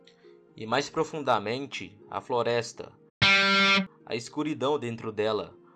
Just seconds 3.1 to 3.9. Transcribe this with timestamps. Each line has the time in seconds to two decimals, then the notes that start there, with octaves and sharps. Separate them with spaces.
3.23 G3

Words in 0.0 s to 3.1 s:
E mais profundamente, a floresta,